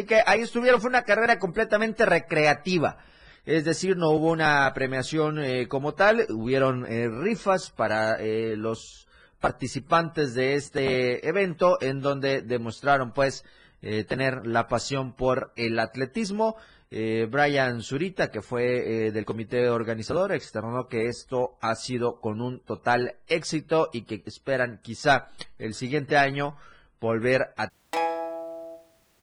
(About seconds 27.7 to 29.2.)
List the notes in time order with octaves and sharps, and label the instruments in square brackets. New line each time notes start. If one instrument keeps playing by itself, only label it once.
[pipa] E3 G#5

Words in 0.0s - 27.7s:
que ahí estuvieron, fue una carrera completamente recreativa. Es decir, no hubo una premiación como tal, hubieron rifas para los participantes de este evento en donde demostraron pues eh, tener la pasión por el atletismo. Eh, Brian Zurita, que fue eh, del comité organizador, externó que esto ha sido con un total éxito y que esperan quizá el siguiente año volver a